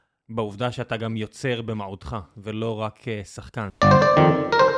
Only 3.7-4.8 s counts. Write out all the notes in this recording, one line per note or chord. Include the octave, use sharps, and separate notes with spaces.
G1 D5
C5
D5
F2 D#3
A#4
C5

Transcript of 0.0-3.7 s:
בעובדה שאתה גם יוצר במהותך, ולא רק אה, שחקן.